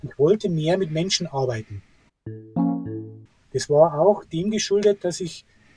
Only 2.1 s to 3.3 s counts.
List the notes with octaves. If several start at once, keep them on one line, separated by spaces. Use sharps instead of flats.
A2
F3 A#3 C#4
A2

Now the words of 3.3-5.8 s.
Das war auch dem geschuldet, dass ich